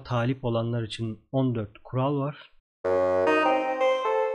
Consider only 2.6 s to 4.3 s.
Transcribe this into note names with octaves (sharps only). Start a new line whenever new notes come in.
F#2
D#4
C4
C5
A4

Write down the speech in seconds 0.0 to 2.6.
talip olanlar için 14 kural var.